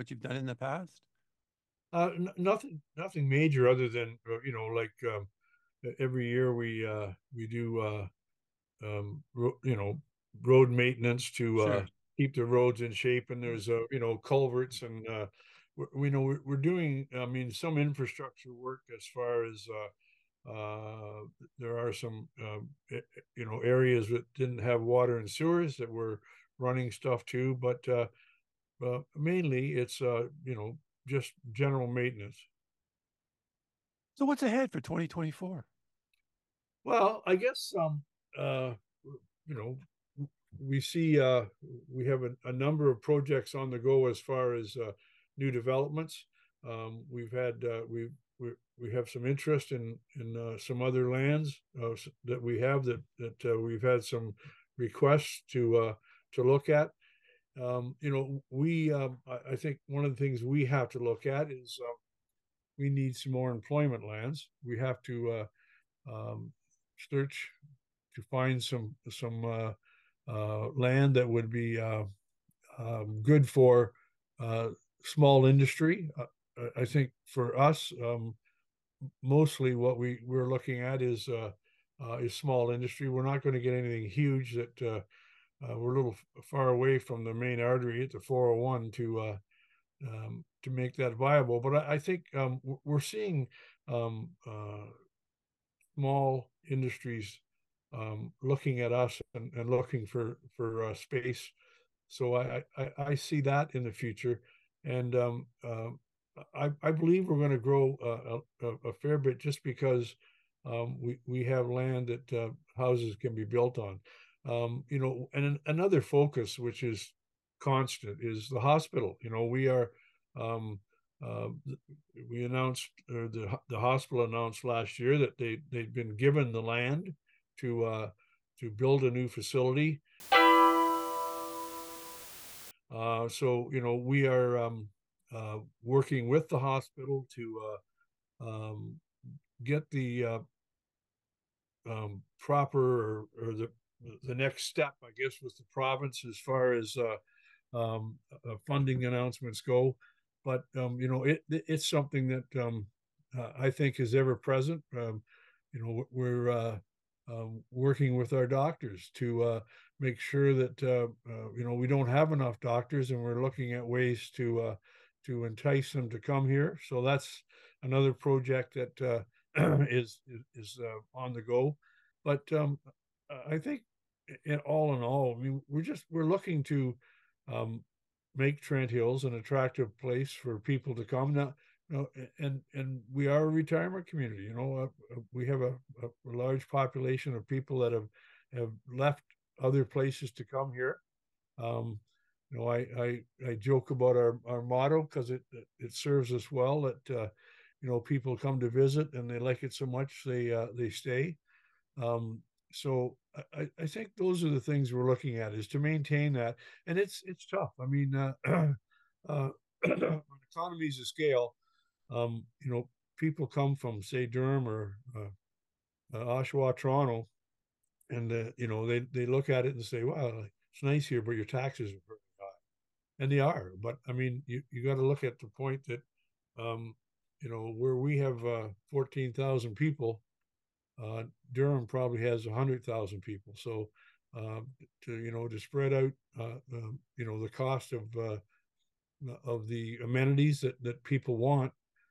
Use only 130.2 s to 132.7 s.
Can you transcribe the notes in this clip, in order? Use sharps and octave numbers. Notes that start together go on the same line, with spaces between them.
E4 B4 D5 G5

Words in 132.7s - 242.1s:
Uh, so you know, we are um, uh, working with the hospital to um, get the uh, um, proper or, or, the the next step, I guess, with the province as far as uh, um, uh, funding announcements go. But um, you know, it, it's something that um, uh, I think is ever present. You know, we're uh, um, working with our doctors to uh, make sure that uh, you know we don't have enough doctors, and we're looking at ways to to entice them to come here. So that's another project that uh, is is uh, on the go. But um, I think, in all in all, I mean, we're just we're looking to um, make Trent Hills an attractive place for people to come. Now, know, and and we are a retirement community. You know, uh, uh, we have a, a, large population of people that have have left other places to come here. Um, you know, I I, I joke about our our motto because it it serves us well that uh, you know people come to visit and they like it so much they uh, they stay. Um, so I, I think those are the things we're looking at is to maintain that, and it's it's tough. I mean, uh, uh, on economies of scale, um, you know, people come from say Durham or uh, uh, Oshawa, Toronto, and uh, you know they they look at it and say, "Wow, it's nice here, but your taxes are very high," and they are. But I mean, you you got to look at the point that, um, you know, where we have uh, fourteen thousand people, uh, Durham probably has hundred thousand people. So. Uh, to you know to spread out uh, um, you know the cost of uh, of the amenities that that people want